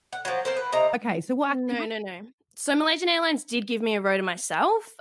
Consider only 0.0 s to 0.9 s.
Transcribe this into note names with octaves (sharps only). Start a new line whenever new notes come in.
F#5
F3 F#3
C4 A#4 C5
B4
C3 D#5 A#5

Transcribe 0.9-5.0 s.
Okay, so what? No, no, no. So Malaysian Airlines did give me a row to myself.